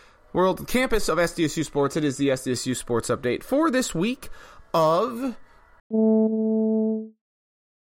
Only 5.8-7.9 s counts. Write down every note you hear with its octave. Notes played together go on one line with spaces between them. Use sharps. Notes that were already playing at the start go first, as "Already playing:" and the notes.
A3
A3